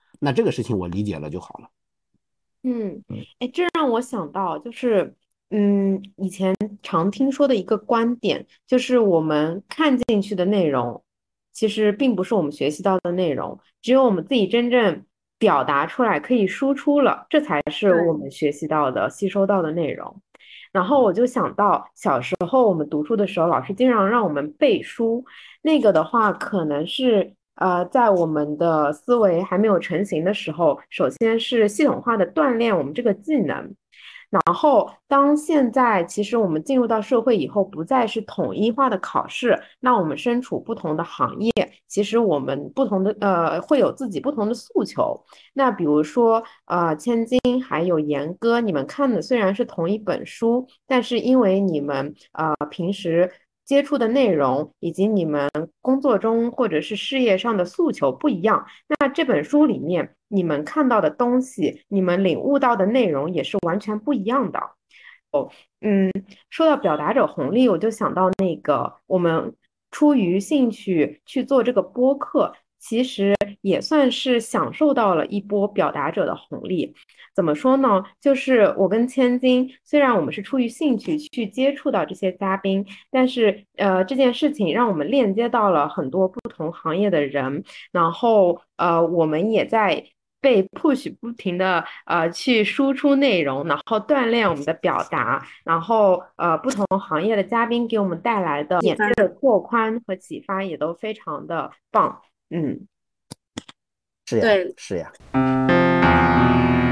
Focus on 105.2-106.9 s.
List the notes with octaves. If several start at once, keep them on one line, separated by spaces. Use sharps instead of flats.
C3
F3
E2
B2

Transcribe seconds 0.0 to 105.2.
那这个事情我理解了就好了。嗯，哎，这让我想到，就是，嗯，以前常听说的一个观点，就是我们看进去的内容，其实并不是我们学习到的内容，只有我们自己真正表达出来，可以输出了，这才是我们学习到的、吸收到的内容。然后我就想到，小时候我们读书的时候，老师经常让我们背书，那个的话，可能是。呃，在我们的思维还没有成型的时候，首先是系统化的锻炼我们这个技能，然后当现在其实我们进入到社会以后，不再是统一化的考试，那我们身处不同的行业，其实我们不同的呃会有自己不同的诉求。那比如说呃千金还有严哥，你们看的虽然是同一本书，但是因为你们呃平时。接触的内容以及你们工作中或者是事业上的诉求不一样，那这本书里面你们看到的东西，你们领悟到的内容也是完全不一样的。哦，嗯，说到表达者红利，我就想到那个我们出于兴趣去做这个播客。其实也算是享受到了一波表达者的红利。怎么说呢？就是我跟千金，虽然我们是出于兴趣去接触到这些嘉宾，但是呃，这件事情让我们链接到了很多不同行业的人，然后呃，我们也在 被 push 不停的呃去输出内容，然后锻炼我们的表达，然后呃，不同行业的嘉宾给我们带来的眼界的拓宽和启发也都非常的棒。嗯，是呀，是呀。